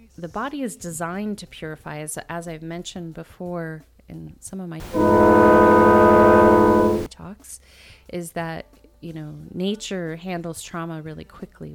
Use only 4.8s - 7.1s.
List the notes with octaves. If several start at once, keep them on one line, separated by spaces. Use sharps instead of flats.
F2 G#2 A3 D#4 B4